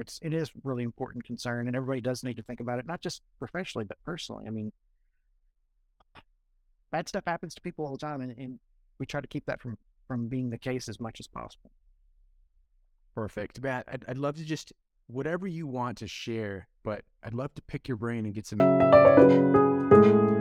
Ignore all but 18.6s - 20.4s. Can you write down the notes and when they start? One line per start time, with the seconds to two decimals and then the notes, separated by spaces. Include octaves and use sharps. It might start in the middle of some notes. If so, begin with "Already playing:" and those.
Already playing: C#3 F#3 E5
18.80 E5
18.93 D5
19.05 C#5
19.17 C#3 F#3 B4
19.54 G#4
19.91 A2 G#3 G#4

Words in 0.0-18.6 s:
It's it is really important concern and everybody does need to think about it not just professionally but personally. I mean bad stuff happens to people all the time and, and we try to keep that from from being the case as much as possible. Perfect. Matt I'd, I'd love to just whatever you want to share but i'd love to pick your brain and get some